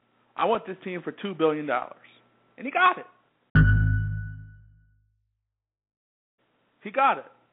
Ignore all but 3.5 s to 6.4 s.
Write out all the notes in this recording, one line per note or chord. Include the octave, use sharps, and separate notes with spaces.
G#1 F#6